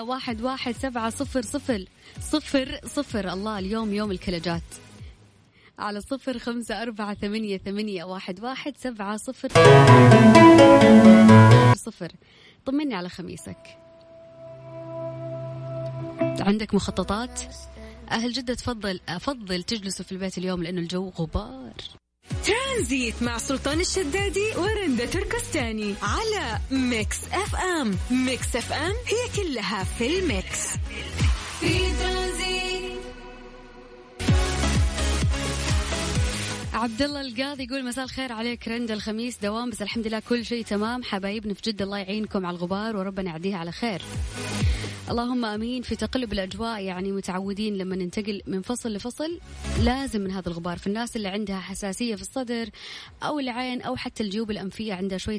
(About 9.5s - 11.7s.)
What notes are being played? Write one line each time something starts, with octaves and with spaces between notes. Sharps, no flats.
E3
C#3
B2
A3
E4
C#4
A3
F#3
A2
B2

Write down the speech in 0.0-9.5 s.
واحد, واحد سبعة صفر صفر. صفر صفر. الله اليوم يوم الكلجات. على صفر خمسة أربعة ثمانية, ثمانية واحد, واحد سبعة صفر